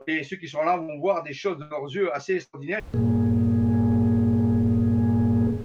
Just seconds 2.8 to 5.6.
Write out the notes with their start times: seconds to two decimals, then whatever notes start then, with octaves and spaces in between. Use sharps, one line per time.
2.94 G2 A#2 A#3 G#4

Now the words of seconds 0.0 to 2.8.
ceux qui sont là vont voir des choses de leurs yeux assez extraordinaires.